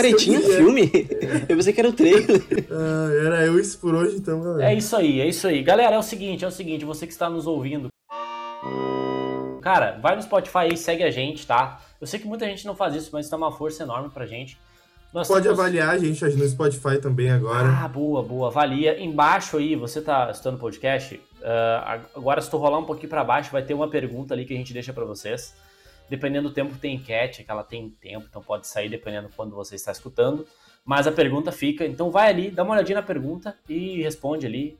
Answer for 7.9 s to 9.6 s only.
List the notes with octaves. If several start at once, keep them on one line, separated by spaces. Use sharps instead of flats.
D5 A#5
C2 B5 D#6